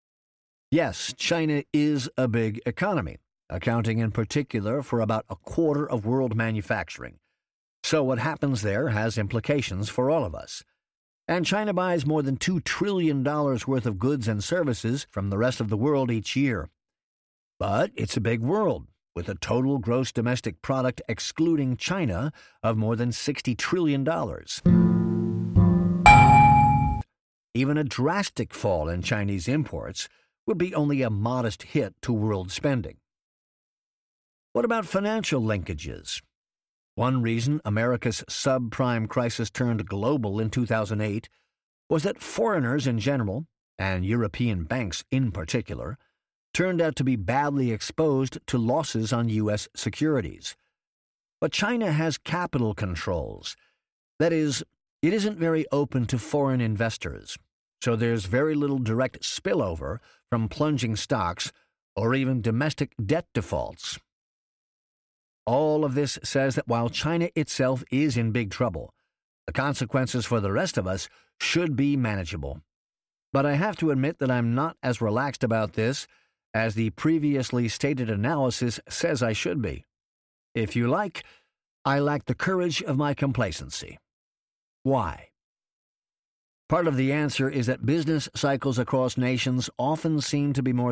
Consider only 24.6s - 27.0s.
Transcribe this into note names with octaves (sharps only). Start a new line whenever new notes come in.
A2 F3
G2 F3
G#1 D2 C3 G#5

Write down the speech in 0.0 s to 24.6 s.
Yes, China is a big economy, accounting in particular for about a quarter of world manufacturing. So what happens there has implications for all of us. And China buys more than $2 trillion worth of goods and services from the rest of the world each year. But it's a big world, with a total gross domestic product excluding China of more than $60 trillion.